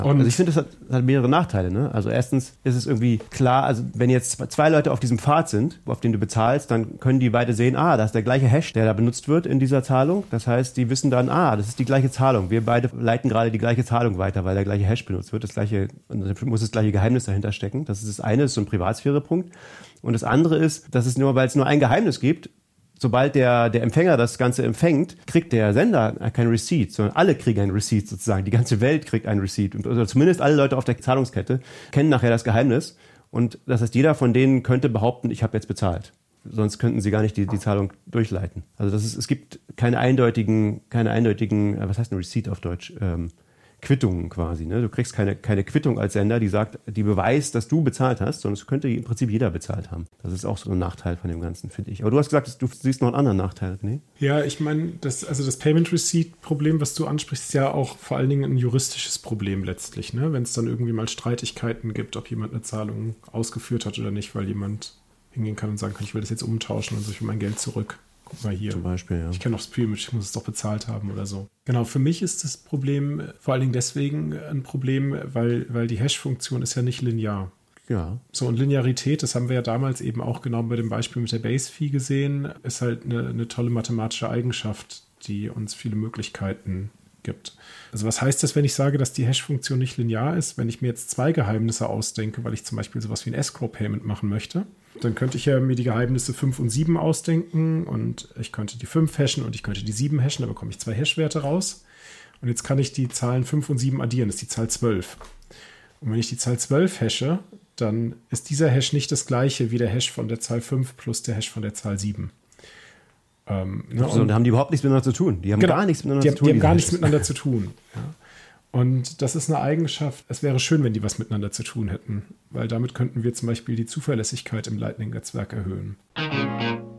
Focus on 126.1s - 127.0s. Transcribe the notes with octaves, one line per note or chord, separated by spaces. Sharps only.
D#3
A#2 C#3 G#3 C#4 F4 G#4
A#2